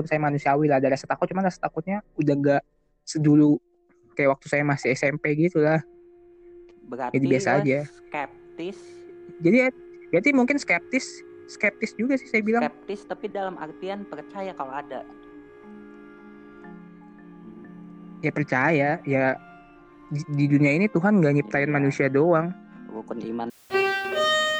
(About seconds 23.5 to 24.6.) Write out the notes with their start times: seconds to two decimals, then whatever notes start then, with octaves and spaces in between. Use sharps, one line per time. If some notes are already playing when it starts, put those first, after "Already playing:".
23.72 G4
24.15 D#5